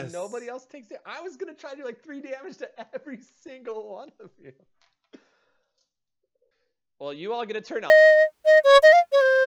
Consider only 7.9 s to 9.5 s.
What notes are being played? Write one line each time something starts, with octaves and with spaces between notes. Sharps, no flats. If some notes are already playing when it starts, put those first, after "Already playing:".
Already playing: D#5
D#5
C#5
D#5
F5
C#5
C5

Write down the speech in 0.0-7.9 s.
and nobody else takes it. I was gonna try to do like three damage to every single one of you. Well, you all get a turn now.